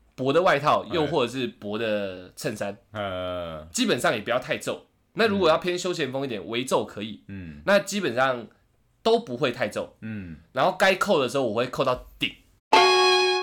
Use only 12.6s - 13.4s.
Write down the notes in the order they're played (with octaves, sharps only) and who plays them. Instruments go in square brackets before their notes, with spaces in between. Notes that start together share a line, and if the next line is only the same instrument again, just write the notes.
[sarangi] F#4 [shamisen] F5 A5 [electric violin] G#5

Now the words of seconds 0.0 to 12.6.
薄的外套，又哎或者是薄的衬衫，呃，基本上也不要太皱。那如果要偏休闲风一点，微皱可以，嗯。那基本上都不会太皱。嗯，然后该扣的时候，我会扣到顶，